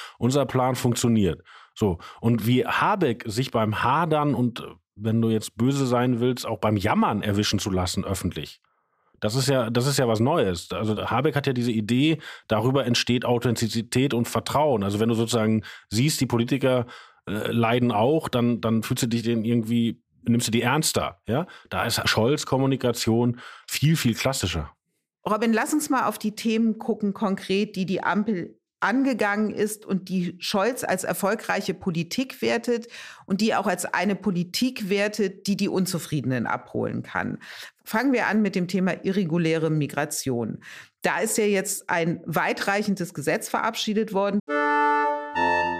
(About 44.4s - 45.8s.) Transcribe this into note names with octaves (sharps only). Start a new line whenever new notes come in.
D4 A4
F2 A5 A#5